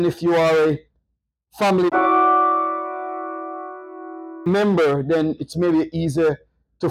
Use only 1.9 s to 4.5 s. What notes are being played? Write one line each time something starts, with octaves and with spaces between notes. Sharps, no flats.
E4 F#4 D5 D6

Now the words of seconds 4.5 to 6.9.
member, then it's maybe easier to